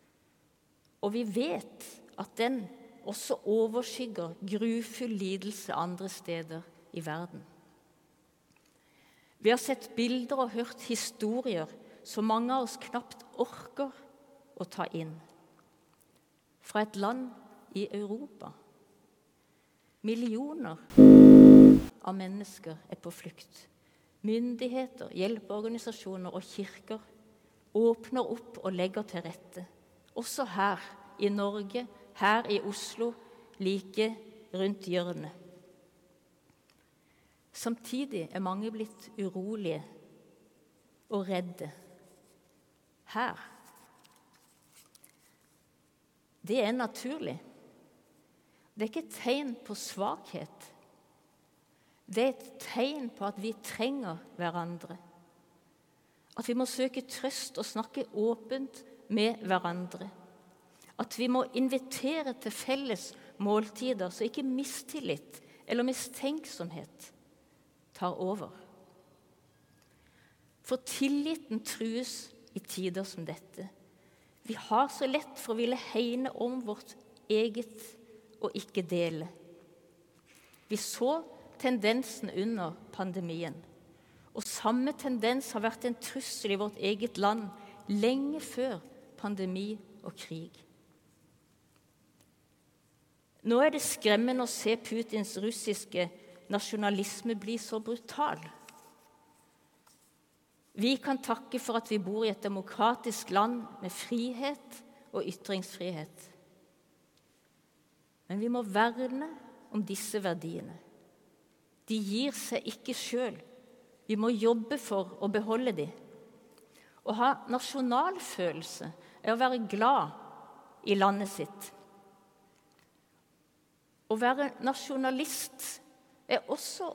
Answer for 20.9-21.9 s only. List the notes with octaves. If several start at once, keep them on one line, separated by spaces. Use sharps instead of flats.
G#1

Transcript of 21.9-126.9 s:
av mennesker er på flukt. Myndigheter, hjelpeorganisasjoner og kirker åpner opp og legger til rette. Også her i Norge, her i Oslo, like rundt hjørnet. Samtidig er mange blitt urolige og redde. Her. Det er naturlig. Det er ikke et tegn på svakhet. Det er et tegn på at vi trenger hverandre. At vi må søke trøst og snakke åpent med hverandre. At vi må invitere til felles måltider, så ikke mistillit eller mistenksomhet tar over. For tilliten trues i tider som dette. Vi har så lett for å ville hegne om vårt eget og ikke dele. Vi så tendensen under pandemien. Og samme tendens har vært en trussel i vårt eget land lenge før pandemi og krig. Nå er det skremmende å se Putins russiske nasjonalisme bli så brutal. Vi kan takke for at vi bor i et demokratisk land med frihet og ytringsfrihet. Men vi må verne om disse verdiene. De gir seg ikke sjøl. Vi må jobbe for å beholde dem. Å ha nasjonalfølelse er å være glad i landet sitt. Å være nasjonalist er også